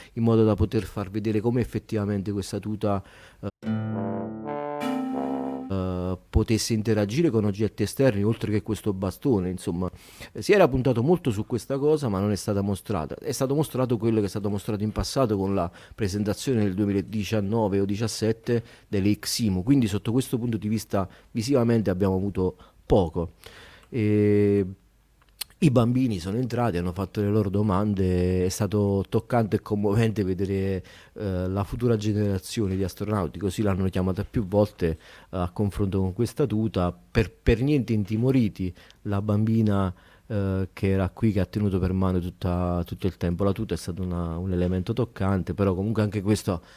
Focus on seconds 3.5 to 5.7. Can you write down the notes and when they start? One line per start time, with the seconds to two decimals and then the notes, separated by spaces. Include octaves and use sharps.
3.62 D2 A2
3.92 G2
4.44 D3
4.81 A#3 C4
5.12 C#2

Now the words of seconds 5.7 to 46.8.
potesse interagire con oggetti esterni oltre che questo bastone insomma. Si era puntato molto su questa cosa ma non è stata mostrata. È stato mostrato quello che è stato mostrato in passato con la presentazione nel 2019 o 2017 delle Ximo quindi sotto questo punto di vista visivamente abbiamo avuto poco. E i bambini sono entrati, hanno fatto le loro domande, è stato toccante e commovente vedere eh, la futura generazione di astronauti, così l'hanno chiamata più volte eh, a confronto con questa tuta, per, per niente intimoriti, la bambina eh, che era qui, che ha tenuto per mano tutta, tutto il tempo. La tuta, è stato una, un elemento toccante, però comunque anche questo